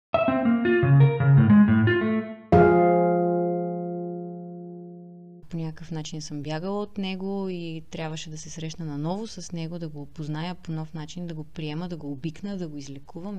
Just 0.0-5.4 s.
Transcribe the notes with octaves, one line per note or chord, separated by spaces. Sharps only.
E5
C4
A#3
F4
C#3
A#4
C#3
A2
G#3
A2
F4
A3
F3 G#4 F5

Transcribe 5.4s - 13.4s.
по някакъв начин съм бягала от него и трябваше да се срещна наново с него, да го опозная по нов начин, да го приема, да го обикна, да го излекувам